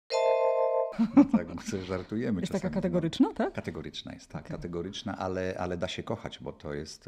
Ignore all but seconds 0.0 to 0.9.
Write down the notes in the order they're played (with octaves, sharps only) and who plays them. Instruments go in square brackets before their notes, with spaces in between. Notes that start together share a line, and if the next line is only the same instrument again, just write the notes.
[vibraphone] A#4 C5 D#5 E5 A5 C6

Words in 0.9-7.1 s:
No tak, żartujemy Jest czasami. taka no. kategoryczna, tak? Kategoryczna jest, tak, kategoryczna, ale, ale da się kochać, bo to jest.